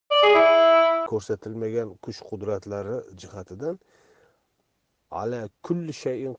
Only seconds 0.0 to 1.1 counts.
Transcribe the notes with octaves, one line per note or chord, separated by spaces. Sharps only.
D5
G#4
E4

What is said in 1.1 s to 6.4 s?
ko'rsatilmagan kuch qudratlari jihatidan ala kulli shayin